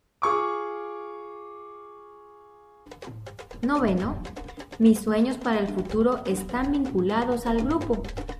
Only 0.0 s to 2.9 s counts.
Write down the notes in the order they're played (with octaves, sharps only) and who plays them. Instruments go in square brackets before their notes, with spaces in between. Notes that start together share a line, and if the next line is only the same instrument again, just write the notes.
[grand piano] F4 G#4 C#6 D6